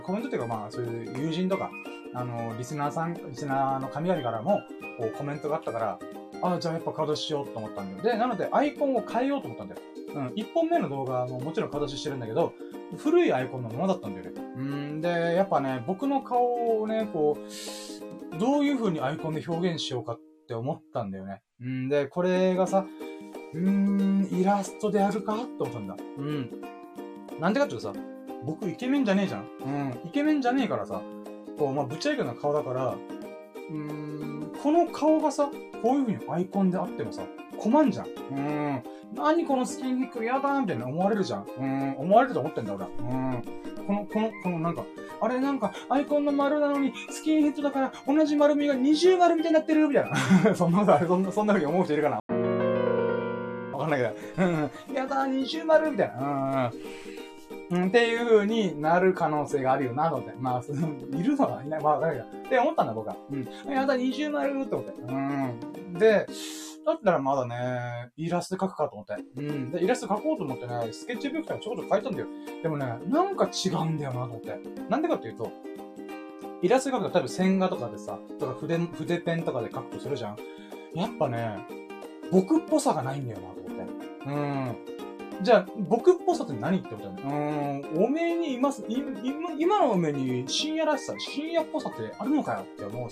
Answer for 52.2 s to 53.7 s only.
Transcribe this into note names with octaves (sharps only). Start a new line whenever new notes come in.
A#2 F#3 A#3 D#5
C#5
C5
B4
A#4
A#4
A#4
B4